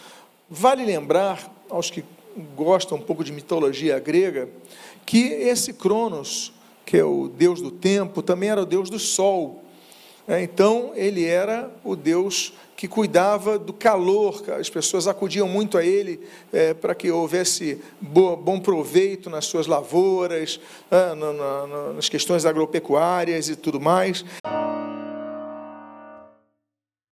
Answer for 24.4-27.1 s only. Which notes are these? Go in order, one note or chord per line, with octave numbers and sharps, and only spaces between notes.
A2 D4 D#5 F#5 A#5